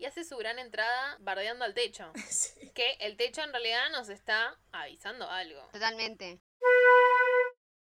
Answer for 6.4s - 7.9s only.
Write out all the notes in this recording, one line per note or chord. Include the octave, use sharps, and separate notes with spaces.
B4